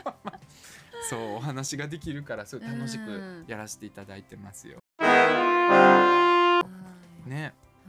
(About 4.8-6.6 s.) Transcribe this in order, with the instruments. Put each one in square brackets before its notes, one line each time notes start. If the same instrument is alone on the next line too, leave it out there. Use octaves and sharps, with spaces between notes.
[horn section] D#3 G#3 B3 E4
F4
D3 G3 C4 D#4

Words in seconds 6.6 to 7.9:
はい。ね。